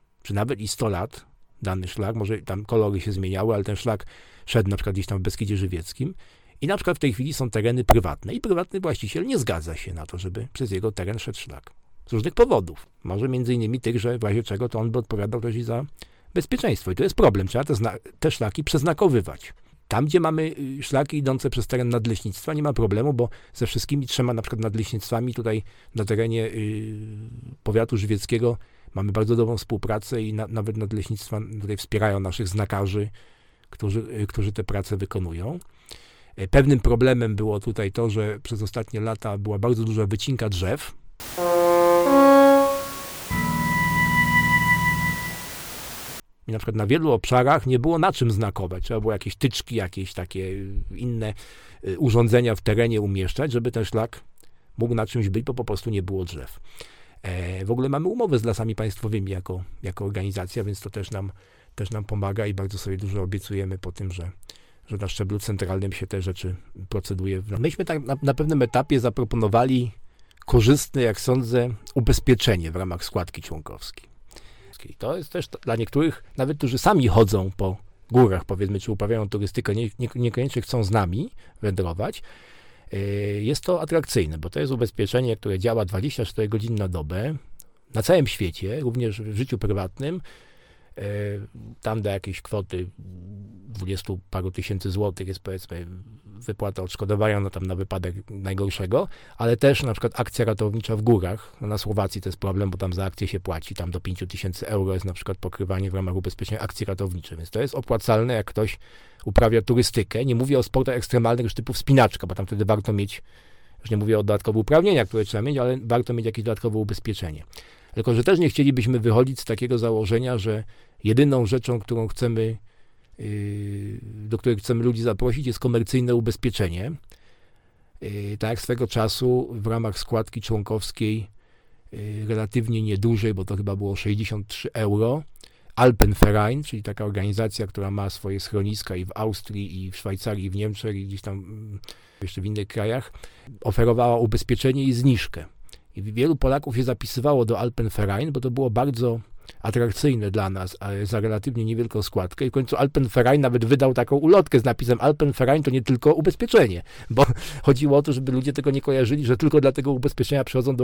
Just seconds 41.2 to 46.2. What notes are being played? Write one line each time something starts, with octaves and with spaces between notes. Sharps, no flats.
F3
C#4
D#1 A#1 G3 B5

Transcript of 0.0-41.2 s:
czy nawet i 100 lat dany szlak, może tam kolory się zmieniały, ale ten szlak szedł na przykład gdzieś tam w Beskidzie Żywieckim i na przykład w tej chwili są tereny prywatne i prywatny właściciel nie zgadza się na to, żeby przez jego teren szedł szlak. Z różnych powodów. Może między innymi tych, że w razie czego to on by odpowiadał też i za bezpieczeństwo. I to jest problem. Trzeba te, te szlaki przeznakowywać. Tam, gdzie mamy y, szlaki idące przez teren nadleśnictwa, nie ma problemu, bo ze wszystkimi trzema na przykład nadleśnictwami tutaj na terenie y, powiatu żywieckiego Mamy bardzo dobrą współpracę i na, nawet nadleśnictwa tutaj wspierają naszych znakarzy, którzy, y, którzy te prace wykonują. E, pewnym problemem było tutaj to, że przez ostatnie lata była bardzo duża wycinka drzew